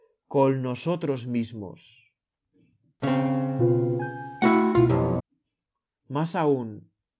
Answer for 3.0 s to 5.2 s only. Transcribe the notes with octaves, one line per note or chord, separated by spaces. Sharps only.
C#3 C4
B2 F4 B4
G#5 G6
A3 E4 F#4 F#5
C#2 B2 E4 F4
B1 F2 G4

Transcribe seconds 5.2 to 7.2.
Más aún,